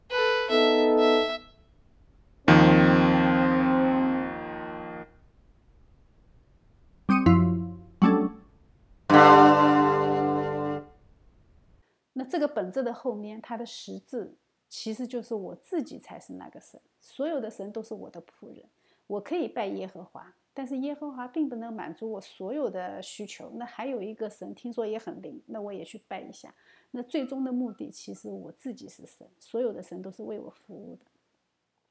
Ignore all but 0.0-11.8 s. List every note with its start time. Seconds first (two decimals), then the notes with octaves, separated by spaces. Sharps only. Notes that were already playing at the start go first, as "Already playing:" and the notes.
0.11 A4 B4
0.50 B3 D#4 A4 E5
0.99 E5
2.48 D#2 D#3 F3 C4
7.09 G3 C4 D#6 C#7 D#7
7.26 F#2 F3 E4
8.02 F#3 G3 A3 C#4 D4 A4
9.10 G2 D3